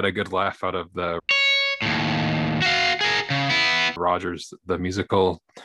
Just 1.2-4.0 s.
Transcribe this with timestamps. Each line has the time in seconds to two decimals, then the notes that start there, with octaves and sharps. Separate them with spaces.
1.31 C#5
1.82 D#2 A2
2.62 F#4 F5
3.01 G#4 A#4
3.30 C#3
3.49 B3 E4